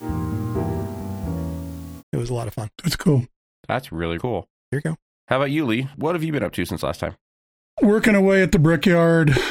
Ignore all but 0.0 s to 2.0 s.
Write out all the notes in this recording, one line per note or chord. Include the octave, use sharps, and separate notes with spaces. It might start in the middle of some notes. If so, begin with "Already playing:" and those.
Already playing: A#2 A#3 D#4 G4
E2 G#2
G2 A#2
E2 G#2 B2 G3 A#3 E4 G4
G2
G2
E2 E3 A#3 C#4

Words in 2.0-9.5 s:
It was a lot of fun. That's cool. That's really cool. Here you go. How about you, Lee? What have you been up to since last time? Working away at the brickyard,